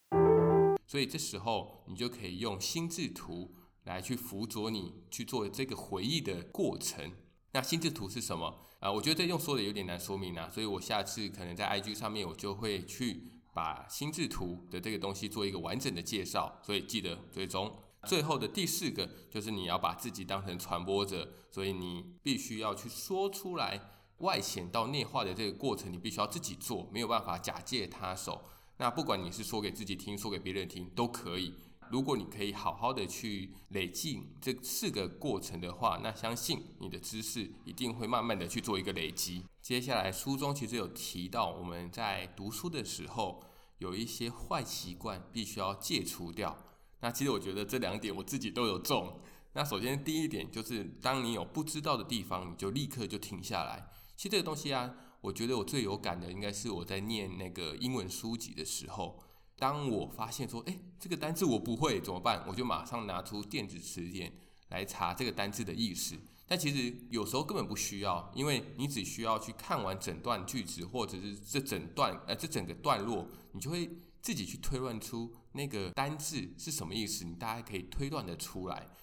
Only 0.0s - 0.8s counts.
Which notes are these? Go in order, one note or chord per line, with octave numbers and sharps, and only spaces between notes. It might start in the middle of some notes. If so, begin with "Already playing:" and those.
E2 G4
A4
E2 A4
G4